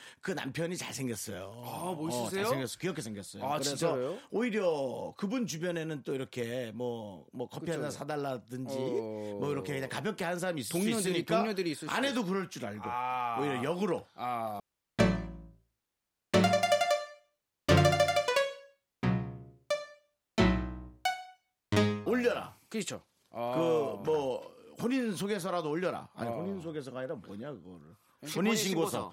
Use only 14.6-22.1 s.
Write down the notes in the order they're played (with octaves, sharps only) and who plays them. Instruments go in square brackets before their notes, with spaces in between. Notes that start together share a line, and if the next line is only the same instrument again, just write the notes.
[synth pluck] A1 A2 F#3 A3 D5
G#2 F#3 A3 D5
F5
D5
F5
D5
F5
D5
F#2 D3 F3 D5
F5
D5
F5
D5
F5
D5
B4
C#5
C#2 B2 F#3
D5
B1 A2 F#3 A3
F#5
G#2 G#3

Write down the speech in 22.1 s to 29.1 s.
올려라. 그렇죠. 아. 그뭐 혼인 소개서라도 올려라. 아니 혼인 소개서가 아니라 뭐냐 그거를. 혼인 신고서.